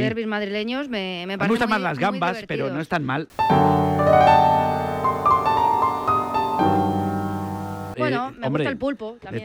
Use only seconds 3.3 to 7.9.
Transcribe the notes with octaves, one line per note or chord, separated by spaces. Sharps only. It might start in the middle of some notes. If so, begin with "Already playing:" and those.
A5
F#2 D3 F#3 G5
D5
D#5
F#5
G5
A5
C6
D6
C6
A5
A#5
C6
D#6
A5
G2 D#3 F#3 G5